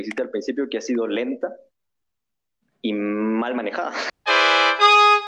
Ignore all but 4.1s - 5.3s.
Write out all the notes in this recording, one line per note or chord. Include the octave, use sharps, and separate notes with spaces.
E4 G#4 B4 C5 D5 G#5
G#4 D#6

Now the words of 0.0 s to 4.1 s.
dijiste al principio, que ha sido lenta y mal manejada,